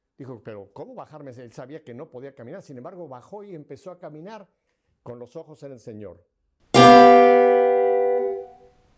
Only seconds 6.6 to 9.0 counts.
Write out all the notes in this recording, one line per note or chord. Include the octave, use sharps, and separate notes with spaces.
B3 G4 F5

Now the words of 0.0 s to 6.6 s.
Dijo, pero ¿cómo bajarme? Él sabía que no podía caminar, sin embargo bajó y empezó a caminar con los ojos en el Señor.